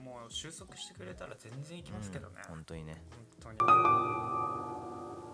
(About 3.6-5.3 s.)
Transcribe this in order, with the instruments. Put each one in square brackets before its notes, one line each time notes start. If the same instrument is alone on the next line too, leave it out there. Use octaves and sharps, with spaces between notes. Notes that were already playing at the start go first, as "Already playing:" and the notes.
Already playing: [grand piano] D6
D#6
D6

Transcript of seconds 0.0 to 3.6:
もう収束してくれたら全然行きますけどね、うん本当にね、本当に。